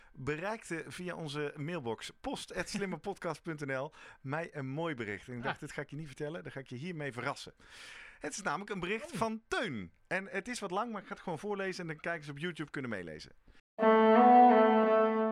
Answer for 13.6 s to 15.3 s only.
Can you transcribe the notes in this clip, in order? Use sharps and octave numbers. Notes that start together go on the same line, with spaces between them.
A3
B3
A3
A3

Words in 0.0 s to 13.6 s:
bereikte via onze mailbox post.slimmerpodcast.nl mij een mooi bericht. En ik dacht, Ah. dit ga ik je niet vertellen. Dan ga ik je hiermee verrassen. Het is namelijk een bericht van Teun. En het is wat lang, maar ik ga het gewoon voorlezen. En dan kijkers op YouTube kunnen meelezen.